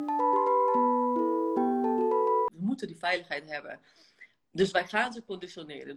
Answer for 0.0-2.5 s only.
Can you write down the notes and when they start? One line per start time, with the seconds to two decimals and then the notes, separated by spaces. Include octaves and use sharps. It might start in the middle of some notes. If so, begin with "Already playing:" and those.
Already playing: D4
0.08 A5
0.19 B4 B5
0.33 G4 C6
0.46 B4 B5
0.68 A5
0.74 B3 B4 B5
1.16 E4 A4
1.56 B3 G4 G5
1.84 A4 A5
1.98 F#4 A4
2.11 B4 B5
2.27 B5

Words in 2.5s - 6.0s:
moeten die veiligheid hebben. Dus wij gaan ze conditioneren.